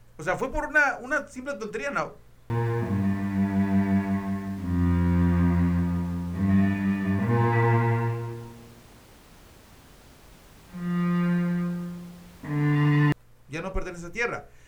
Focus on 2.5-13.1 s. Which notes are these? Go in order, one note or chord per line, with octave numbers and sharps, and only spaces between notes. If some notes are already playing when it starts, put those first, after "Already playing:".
Already playing: A#2
G2
F2
G2
A#2
F3
D3